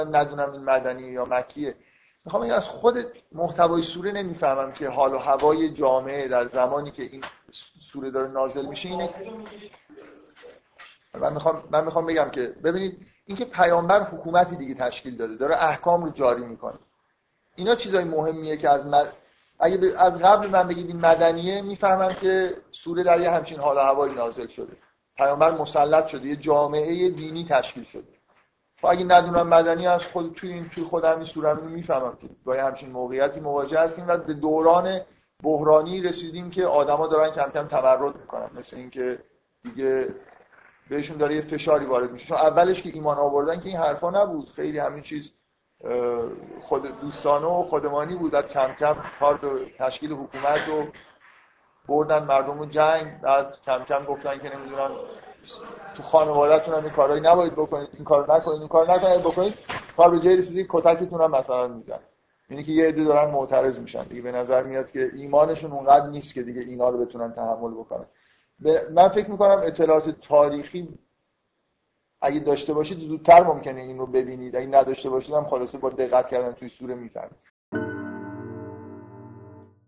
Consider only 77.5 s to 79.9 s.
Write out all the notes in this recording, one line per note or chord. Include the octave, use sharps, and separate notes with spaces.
G2 A#2 D#4 F4 A4 F#6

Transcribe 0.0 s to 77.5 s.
ندونم این مدنی یا مکیه می‌خوام این از خود محتوای سوره نمی‌فهمم که حال و هوای جامعه در زمانی که این سوره داره نازل میشه اینه من می‌خوام من می‌خوام بگم که ببینید اینکه پیامبر حکومتی دیگه تشکیل داده داره احکام رو جاری می‌کنه. اینا چیزای مهمیه که از مد... اگه از قبل من بگید این مدنیه می‌فهمم که سوره در یه همچین حال و هوایی نازل شده. پیامبر مسلط شده یه جامعه دینی تشکیل شده. خب اگه ندونم مدنی از خود توی این توی خودم این سوره می‌فهمم که با همچین موقعیتی مواجه هستیم و به دوران بحرانی رسیدیم که آدما دارن کم کم تمرد می‌کنن. مثل اینکه دیگه بهشون داره یه فشاری وارد میشه. چون اولش که ایمان آوردن که این حرفا نبود. خیلی همین چیز خود دوستانه و خودمانی بود. بعد کم کم کار تشکیل حکومت و بردن مردم رو جنگ بعد کم کم گفتن که نمی‌دونم تو خانوادهتون هم این کارهایی نباید بکنید. این کار نکنید این کار نکنید بکنید. کار به جای رسیدی کتکتون هم مثلا میزن یعنی که یه عده دارن معترض میشن. دیگه به نظر میاد که ایمانشون اونقدر نیست که دیگه اینا رو بتونن تحمل بکنن. من فکر می‌کنم اطلاعات تاریخی اگه داشته باشید زودتر ممکنه این رو ببینید. اگه نداشته باشید هم خلاصه با دقت کردن توی سوره می‌فهمید.